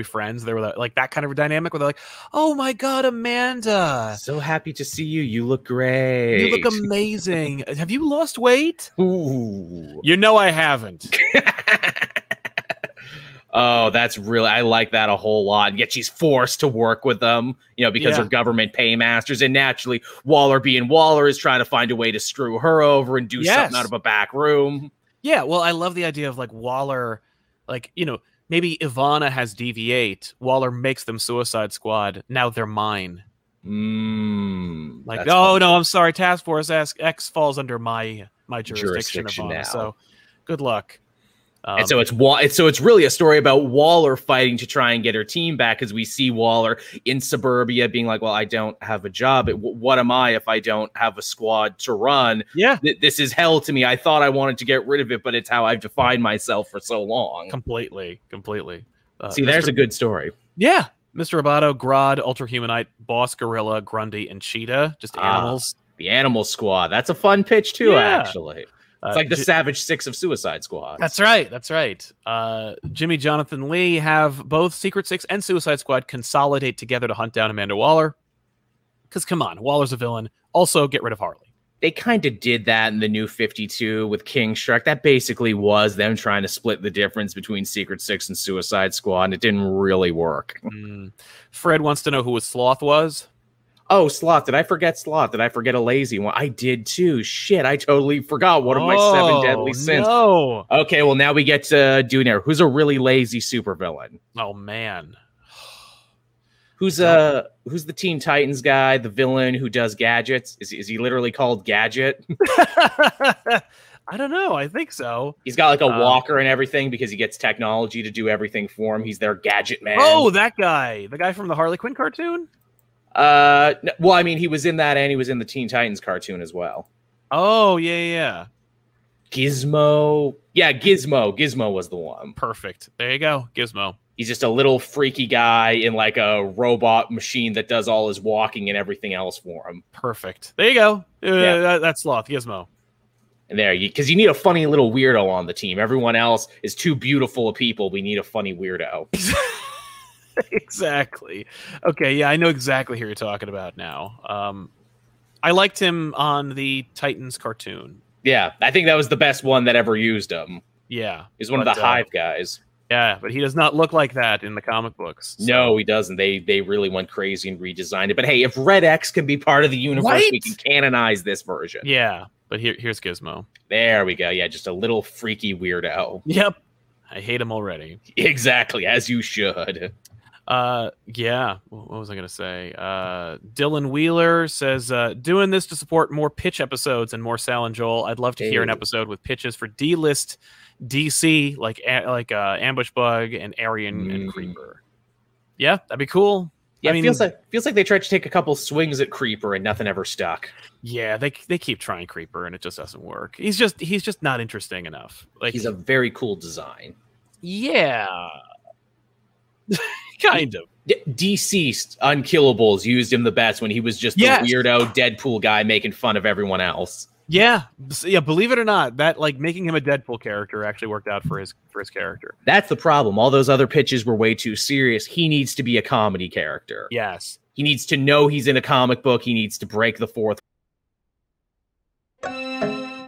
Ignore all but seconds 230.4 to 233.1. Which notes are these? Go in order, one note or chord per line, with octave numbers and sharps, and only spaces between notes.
C4 C#5 F#5 E6
D3 G#3 A3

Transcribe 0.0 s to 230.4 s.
friends. They were like that kind of a dynamic where they're like, "Oh my god, Amanda, So happy to see you. You look great. you look amazing. Have you lost weight?" Ooh. You know I haven't. oh, that's really I like that a whole lot. Yet she's forced to work with them, you know, because Yeah. they're government paymasters, and naturally, Waller being Waller is trying to find a way to screw her over and do Yes. something out of a back room. Yeah, well, I love the idea of like Waller, like you know, maybe Ivana has DV8. Waller makes them Suicide Squad. Now they're mine. Mm, Like, oh fun. no, I'm sorry. Task Force X, X falls under my my jurisdiction, Jurisdiction Ivana. now. So, good luck. Um, and so it's so it's really a story about Waller fighting to try and get her team back as we see Waller in suburbia being like, "Well, I don't have a job. What am I if I don't have a squad to run? yeah, Th- This is hell to me. I thought I wanted to get rid of it, but it's how I've defined myself for so long." completely, completely. Uh, See, there's a good story. yeah, Mr. Roboto, Grodd, Ultra Humanite, Boss Gorilla, Grundy, and Cheetah. Just Ah, animals. The Animal Squad. That's a fun pitch too. Yeah. Actually, Uh, it's like the J- Savage Six of Suicide Squad. That's right. That's right. Uh, Jimmy Jonathan Lee have both Secret Six and Suicide Squad consolidate together to hunt down Amanda Waller. Because come on, Waller's a villain. Also, get rid of Harley. they kind of did that in the new 52 with King Shark. That basically was them trying to split the difference between Secret Six and Suicide Squad, and it didn't really work. Mm. Fred wants to know who a sloth was. Oh, Sloth. Did I forget Sloth? Did I forget a lazy one? I did too. Shit, I totally forgot one of my seven Oh, deadly sins. No. Okay, well, now we get to do now. Who's a really lazy supervillain? Oh man. Who's uh who's the Teen Titans guy, the villain who does gadgets? Is, is he literally called Gadget? I don't know. I think so. He's got like a Uh, walker and everything because he gets technology to do everything for him. He's their gadget man. Oh, that guy. The guy from the Harley Quinn cartoon? Uh, well, I mean, he was in that, and he was in the Teen Titans cartoon as well. Oh, yeah, yeah. Gizmo, yeah, Gizmo. Gizmo was the one. Perfect. There you go. Gizmo. He's just a little freaky guy in like a robot machine that does all his walking and everything else for him. Perfect. There you go. Uh, Yeah. that- that's Sloth. Gizmo. And there, because you, need a funny little weirdo on the team. Everyone else is too beautiful of people. We need a funny weirdo. exactly. Okay, yeah, I know exactly who you're talking about now. Um, I liked him on the Titans cartoon. Yeah, I think that was the best one that ever used him. Yeah, He's one But, of the uh, Hive guys. yeah, but he does not look like that in the comic books. so- No, he doesn't. They they really went crazy and redesigned it. But hey, if Red X can be part of the universe, we can canonize this version. Yeah, but here, here's Gizmo. There we go. Yeah, just a little freaky weirdo. Yep, I hate him already. Exactly, as you should. Uh, yeah. What was I gonna say? Uh, Dylan Wheeler says, uh, "Doing this to support more pitch episodes and more Sal and Joel. I'd love to hear an episode with pitches for D-list DC, like like uh, Ambush Bug and Arion and Mm. Creeper. Yeah, that'd be cool. Yeah, I it mean- feels like feels like they tried to take a couple swings at Creeper and nothing ever stuck. Yeah, they they keep trying Creeper and it just doesn't work. He's just he's just not interesting enough. Like He's a very cool design. yeah, kind of. D- DCeased Unkillables used him the best when he was just the weirdo Deadpool guy making fun of everyone else. Yeah, yeah. Believe it or not, that like making him a Deadpool character actually worked out for his for his character. That's the problem. All those other pitches were way too serious. He needs to be a comedy character. Yes, He needs to know he's in a comic book. He needs to break the fourth